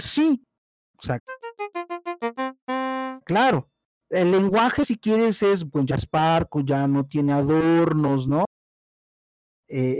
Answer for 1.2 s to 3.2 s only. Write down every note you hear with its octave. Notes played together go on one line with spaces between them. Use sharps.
C5
A#4
G#4
F4
F4
F4
A#3
C4
C4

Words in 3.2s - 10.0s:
claro, el lenguaje, si quieres, es, pues ya es parco, ya no tiene adornos, ¿no? Eh,